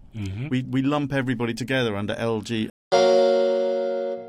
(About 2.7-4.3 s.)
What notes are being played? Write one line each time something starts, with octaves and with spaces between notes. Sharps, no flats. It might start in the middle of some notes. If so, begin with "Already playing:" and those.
F#3 A#3